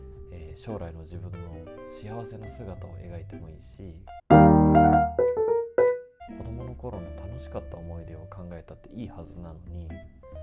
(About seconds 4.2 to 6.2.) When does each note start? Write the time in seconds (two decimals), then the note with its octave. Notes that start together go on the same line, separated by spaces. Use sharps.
4.30 D#2 D#3 G3 F5
4.75 F5
4.84 F#5
4.93 F5
5.19 B4
5.37 A4
5.48 A#4
5.78 B4